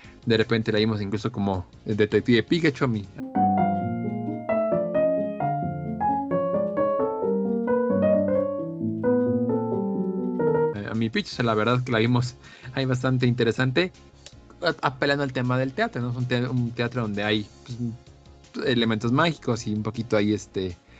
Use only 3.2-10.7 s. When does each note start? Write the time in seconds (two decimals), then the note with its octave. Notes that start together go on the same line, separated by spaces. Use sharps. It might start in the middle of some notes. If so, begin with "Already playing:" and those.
Already playing: C4
3.35 G2 F#5
3.58 F3 F5
3.81 A#2
4.04 G#3
4.27 D#4
4.49 A3 E5
4.72 F3 D5
4.95 C#4 D#5
5.17 G#3
5.40 D3 F5
5.62 F2
5.85 A3
6.01 G#5
6.08 C#4
6.31 F3 C#5
6.53 G#3 D5
6.77 D#4 C#5
6.99 C4 A4
7.22 G3 A#4
7.45 A#3
7.67 A#3 B4
7.90 G2 C#5
8.02 D#5
8.13 D4 D5
8.28 C5
8.35 D4 C#5
8.58 E3
8.80 A2
9.03 B3 B4
9.26 A#2
9.49 C4 A4
9.72 G3
9.95 F#3
10.17 B3
10.39 D#3 A#4
10.47 A4
10.54 A#4